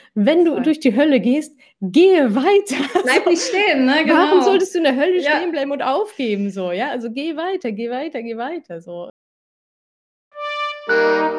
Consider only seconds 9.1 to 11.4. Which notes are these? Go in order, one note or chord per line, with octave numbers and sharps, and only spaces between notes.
D5
G3 A#3 D#4 F#6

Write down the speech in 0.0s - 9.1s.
Wenn du durch die Hölle gehst, gehe weiter. Bleib nicht stehen, ne? Genau. Warum solltest du in der Hölle ja. stehen bleiben und aufgeben so? Ja, also geh weiter, geh weiter, geh weiter so.